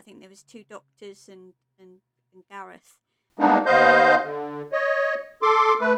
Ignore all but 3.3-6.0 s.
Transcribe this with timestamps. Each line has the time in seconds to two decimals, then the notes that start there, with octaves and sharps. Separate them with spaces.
3.39 G3 G#3 A#3 B3 D4 D#4
3.66 D#2 B3 C5 D#5 F5 G6
4.23 D3
4.72 C#5 D#5
5.42 A4 C6 D6
5.81 A3 B4